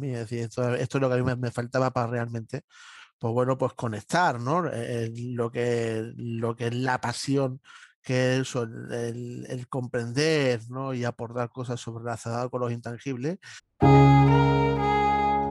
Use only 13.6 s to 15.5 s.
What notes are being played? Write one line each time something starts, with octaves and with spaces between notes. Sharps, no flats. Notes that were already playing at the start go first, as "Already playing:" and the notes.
C#2 C#3 G#3 G#4
A#4
G#4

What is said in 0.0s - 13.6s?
mía, es decir, esto, esto es lo que a mí me, me faltaba para realmente pues bueno, pues conectar, ¿no? lo, que, lo que es la pasión que es el, comprender ¿no? y aportar cosas relacionadas con los intangibles